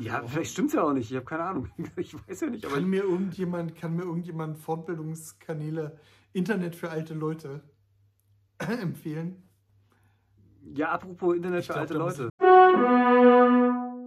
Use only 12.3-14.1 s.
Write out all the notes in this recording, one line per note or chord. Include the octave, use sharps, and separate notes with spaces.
F#4
B3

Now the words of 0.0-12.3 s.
Ja, oh. vielleicht stimmt's ja auch nicht. Ich habe keine Ahnung. Ich weiß ja nicht, kann mir irgendjemand, kann mir irgendjemand Fortbildungskanäle Internet für alte Leute empfehlen? ja, apropos Internet Ich für glaube, alte da muss ich Leute.